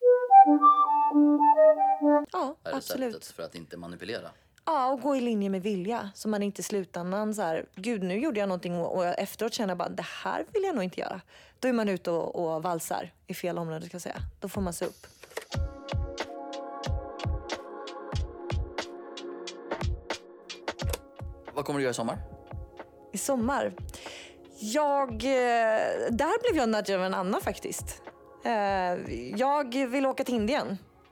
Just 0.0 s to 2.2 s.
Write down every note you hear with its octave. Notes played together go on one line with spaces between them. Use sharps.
B4
G5
D4
D6
A5
D4
A5
D#5
G5
D4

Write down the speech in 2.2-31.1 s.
Ja, är absolut. receptet för att inte manipulera. Ja, och gå i linje med vilja. Så man inte i slutändan så här, gud nu gjorde jag någonting och, jag efteråt känner bara, det här vill jag nog inte göra. Då är man ute och, och valsar i fel område ska jag säga. Då får man se upp. Vad kommer du göra i sommar? I sommar? Jag, eh, där blev jag nudgad av en annan faktiskt. Eh, Jag vill åka till Indien.